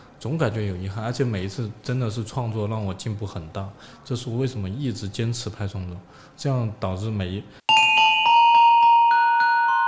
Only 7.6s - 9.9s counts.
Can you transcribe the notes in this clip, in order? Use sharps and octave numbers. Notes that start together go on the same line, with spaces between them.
A5 F7
D#7
F7
A5 F#7
A#5
A#5
A#5
F#6
F#6
C6